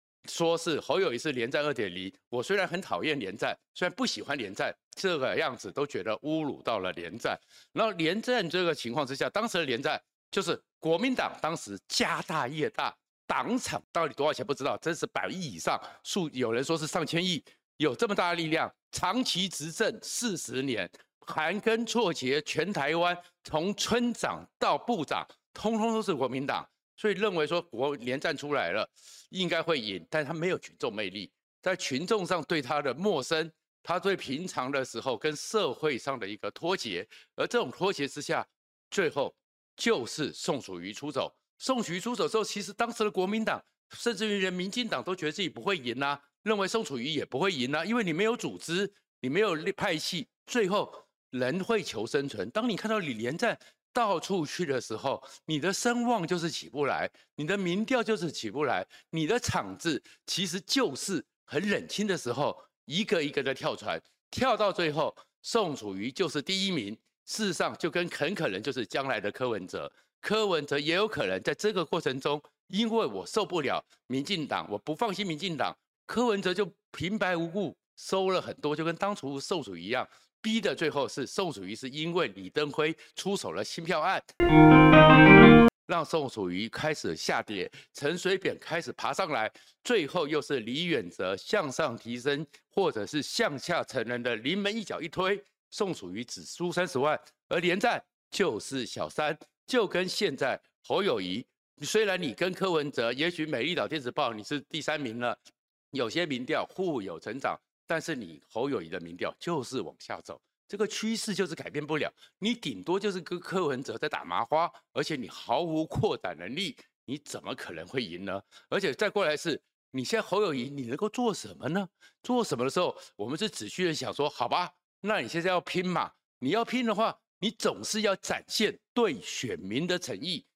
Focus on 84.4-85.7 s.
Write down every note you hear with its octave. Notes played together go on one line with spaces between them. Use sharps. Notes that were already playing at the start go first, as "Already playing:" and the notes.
Already playing: F4 F5
D#3
C4
D#3 D#4 D#5
D#3 C4 C5
G3 G4
A#3
F4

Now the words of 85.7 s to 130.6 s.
让宋楚瑜开始下跌，陈水扁开始爬上来，最后又是李远哲向上提升，或者是向下成人的临门一脚一推，宋楚瑜只输三十万，而连战就是小三，就跟现在侯友谊，虽然你跟柯文哲，也许美丽岛电子报你是第三名了，有些民调互有成长，但是你侯友谊的民调就是往下走。这个趋势就是改变不了，你顶多就是跟柯文哲在打麻花，而且你毫无扩展能力，你怎么可能会赢呢？而且再过来是，你现在侯友谊，你能够做什么呢？做什么的时候，我们是只需要想说，好吧，那你现在要拼嘛？你要拼的话，你总是要展现对选民的诚意。